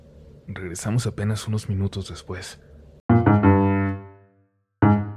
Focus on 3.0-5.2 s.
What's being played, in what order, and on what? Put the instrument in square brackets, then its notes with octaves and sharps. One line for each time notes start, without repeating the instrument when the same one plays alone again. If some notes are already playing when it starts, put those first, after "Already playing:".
[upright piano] A#2
G#2
G2
G#2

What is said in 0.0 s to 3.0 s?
Regresamos apenas unos minutos después.